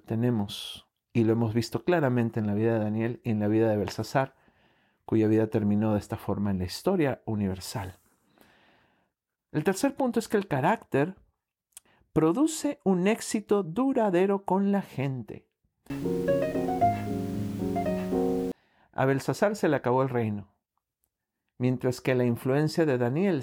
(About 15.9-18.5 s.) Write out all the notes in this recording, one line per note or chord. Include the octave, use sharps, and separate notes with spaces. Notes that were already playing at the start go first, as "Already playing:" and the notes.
Already playing: C#3
F3 C4 F#4 A#4
C#3 C#5
D#5
F3 C4 F#4 A#4 D#5
F#5
G#2 F5
F#3 C#4 G#4
G#2
F#3 C#4 G#4
F5
F#3 D#5
C4 F#4 A#4